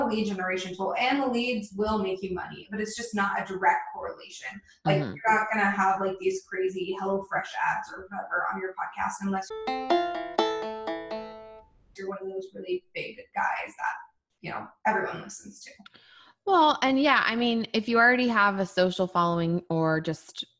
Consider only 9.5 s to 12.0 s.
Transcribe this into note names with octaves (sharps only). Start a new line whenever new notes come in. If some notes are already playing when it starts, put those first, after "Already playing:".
Already playing: A4
C4
E3 F4
E3
E3 A4
A3
E3
A3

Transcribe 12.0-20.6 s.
you're one of those really big guys that you know everyone listens to. Well, and yeah, I mean, if you already have a social following or just